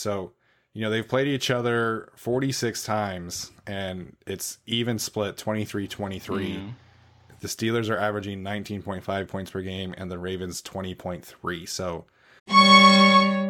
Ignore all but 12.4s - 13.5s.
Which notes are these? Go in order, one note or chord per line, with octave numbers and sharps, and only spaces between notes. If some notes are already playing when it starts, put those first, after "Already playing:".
G3 C#5 C#6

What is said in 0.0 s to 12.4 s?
So you know, they've played each other 46 times and it's even split 23 23. Mm-hmm. The Steelers are averaging 19.5 points per game and the Ravens 20.3. So,